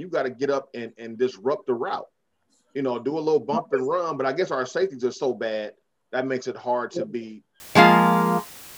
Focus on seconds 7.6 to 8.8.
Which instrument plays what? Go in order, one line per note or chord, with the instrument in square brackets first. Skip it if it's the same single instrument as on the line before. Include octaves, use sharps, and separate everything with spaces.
[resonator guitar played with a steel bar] F3 G#3 A#3 F4